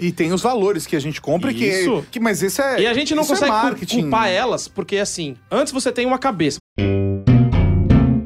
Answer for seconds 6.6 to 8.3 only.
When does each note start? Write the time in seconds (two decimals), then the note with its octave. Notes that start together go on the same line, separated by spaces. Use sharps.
6.78 G2
7.27 B2 A#3
7.52 D1 F#2 F3
7.90 D#2 C3 A3 A#3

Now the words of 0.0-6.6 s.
E tem os valores que a gente compra, que, Isso. que mas esse é E a gente não é consegue marketing. culpar elas, porque assim, antes você tem uma cabeça.